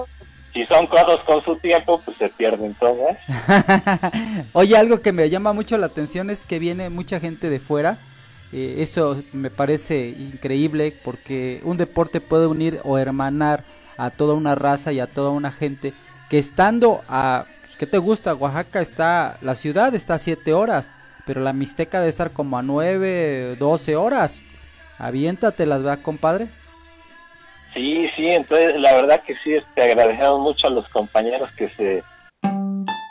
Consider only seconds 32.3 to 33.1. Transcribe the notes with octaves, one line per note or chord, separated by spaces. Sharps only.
G3
A5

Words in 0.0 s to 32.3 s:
si son codos con su tiempo, pues se pierden todo, ¿eh? Oye, algo que me llama mucho la atención es que viene mucha gente de fuera. Eh, eso me parece increíble porque un deporte puede unir o hermanar a toda una raza y a toda una gente que estando a... pues, ¿Qué te gusta? Oaxaca está... La ciudad está a 7 horas, pero la Mixteca debe estar como a 9, 12 horas. Aviéntatelas, ¿verdad, compadre? Sí, sí, entonces la verdad que sí, este, agradecemos mucho a los compañeros que se